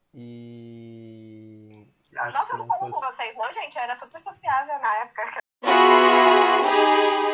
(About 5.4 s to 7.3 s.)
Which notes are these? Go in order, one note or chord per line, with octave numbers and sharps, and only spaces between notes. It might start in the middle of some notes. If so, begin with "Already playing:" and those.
B3 F4 F#4 G#4 E5 B5
D#4 G4 G#4 B5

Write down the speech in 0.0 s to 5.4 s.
E. Acho Nossa, eu não falo fosse... com vocês, não, gente. Eu era super sociável na época.